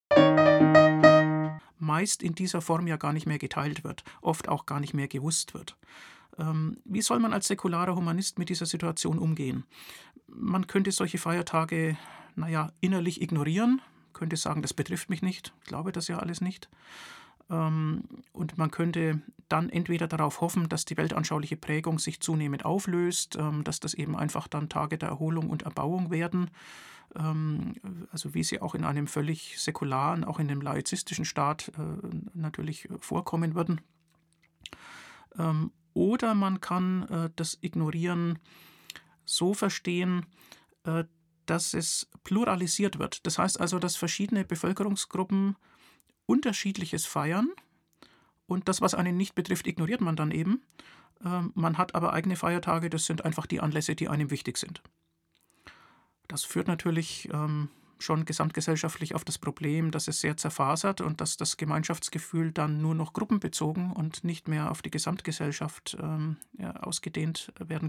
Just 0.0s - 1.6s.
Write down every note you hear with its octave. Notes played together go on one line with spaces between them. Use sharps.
D5
D#3 C#5
D#5
D5
D#3
D#5
D#3 D#5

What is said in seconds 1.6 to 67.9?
meist in dieser Form ja gar nicht mehr geteilt wird, oft auch gar nicht mehr gewusst wird. Ähm, wie soll man als säkularer Humanist mit dieser Situation umgehen? Man könnte solche Feiertage, naja, innerlich ignorieren, könnte sagen, das betrifft mich nicht, ich glaube das ja alles nicht. Ähm, und man könnte dann entweder darauf hoffen, dass die weltanschauliche Prägung sich zunehmend auflöst, ähm, dass das eben einfach dann Tage der Erholung und Erbauung werden, also wie sie auch in einem völlig säkularen, auch in einem laizistischen Staat äh, natürlich vorkommen würden. Oder man kann äh, das Ignorieren so verstehen, äh, dass es pluralisiert wird. Das heißt also, dass verschiedene Bevölkerungsgruppen unterschiedliches feiern und das, was einen nicht betrifft, ignoriert man dann eben. Äh, man hat aber eigene Feiertage, das sind einfach die Anlässe, die einem wichtig sind. Das führt natürlich ähm, schon gesamtgesellschaftlich auf das Problem, dass es sehr zerfasert und dass das Gemeinschaftsgefühl dann nur noch gruppenbezogen und nicht mehr auf die Gesamtgesellschaft ähm, ausgedehnt werden